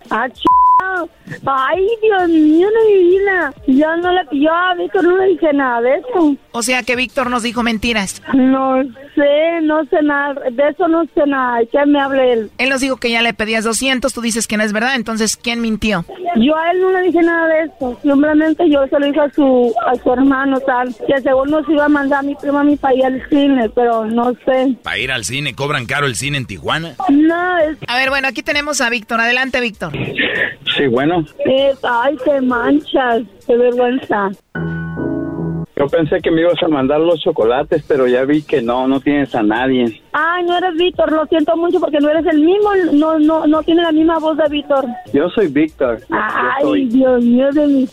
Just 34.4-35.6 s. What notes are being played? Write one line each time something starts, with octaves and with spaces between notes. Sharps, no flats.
E2 F#6
C#3 E3 B3 D#4
E2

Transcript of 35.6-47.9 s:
Yo pensé que me ibas a mandar los chocolates, pero ya vi que no, no tienes a nadie. Ay, no eres Víctor, lo siento mucho porque no eres el mismo, no, no, no tiene la misma voz de Víctor. Yo soy Víctor. Ay, Dios mío de mi...